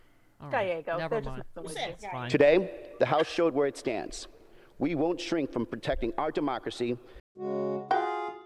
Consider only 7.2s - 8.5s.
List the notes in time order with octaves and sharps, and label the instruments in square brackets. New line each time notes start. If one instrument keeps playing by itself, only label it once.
[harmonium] C#3 G#3 F#4
[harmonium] F4 G#4 F5 [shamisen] F#4 G5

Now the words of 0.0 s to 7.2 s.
All right, Gallego. Never They're mind. messing with said you. It's fine. Today, the House showed where it stands. We won't shrink from protecting our democracy